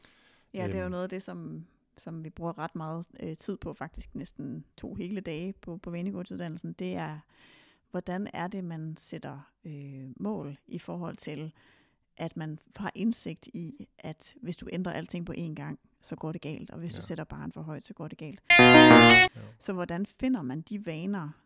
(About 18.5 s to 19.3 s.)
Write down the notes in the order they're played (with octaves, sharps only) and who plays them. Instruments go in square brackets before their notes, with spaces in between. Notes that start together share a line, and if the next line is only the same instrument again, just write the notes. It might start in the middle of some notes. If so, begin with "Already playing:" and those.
Already playing: [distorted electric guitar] F4
[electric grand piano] B2
D#4
A#2
[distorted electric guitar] F#4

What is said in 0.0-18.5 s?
Ja, det er jo øhm. noget af det, som, som vi bruger ret meget øh, tid på, faktisk næsten to hele dage på, på Venegårdsuddannelsen. Det er, hvordan er det, man sætter øh, mål i forhold til, at man har indsigt i, at hvis du ændrer alting på én gang, så går det galt, og hvis ja. du sætter barn for højt, så går det galt.